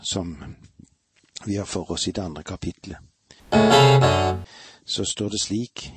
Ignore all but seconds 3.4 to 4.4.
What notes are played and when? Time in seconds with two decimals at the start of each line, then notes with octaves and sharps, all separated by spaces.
3.52 C#2 A2
3.70 C2 C#3 C4 A4 F5 B5
4.01 F#2 D3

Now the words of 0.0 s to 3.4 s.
som vi har for oss i det andre kapitlet,